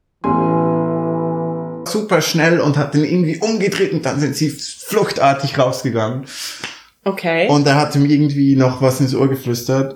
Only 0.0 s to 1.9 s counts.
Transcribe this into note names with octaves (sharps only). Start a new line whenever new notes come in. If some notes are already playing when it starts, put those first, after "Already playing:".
A1 E3 B3 G#5 C6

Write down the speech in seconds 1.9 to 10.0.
super schnell und hat den irgendwie umgedreht und dann sind sie fluchtartig rausgegangen. Okay. Und er hat ihm irgendwie noch was ins Ohr geflüstert